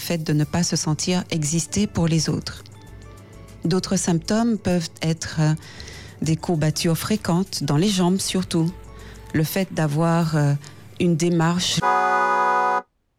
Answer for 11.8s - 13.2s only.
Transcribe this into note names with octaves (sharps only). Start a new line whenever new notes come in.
F#3 B3 G#4 B4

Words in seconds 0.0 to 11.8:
fait de ne pas se sentir exister pour les autres. D'autres symptômes peuvent être euh, des courbatures fréquentes, dans les jambes surtout, le fait d'avoir euh, une démarche